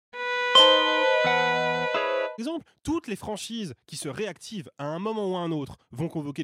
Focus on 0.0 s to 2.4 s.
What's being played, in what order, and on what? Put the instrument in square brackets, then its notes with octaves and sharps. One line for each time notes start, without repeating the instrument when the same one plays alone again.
[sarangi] B4
[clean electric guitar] D#4 C6 [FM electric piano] C5 D#5 A5 [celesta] G7
[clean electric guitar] E2 F#5
E4 G#4 C#5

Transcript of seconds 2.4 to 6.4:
toutes les franchises qui se réactivent à un moment ou à un autre vont convoquer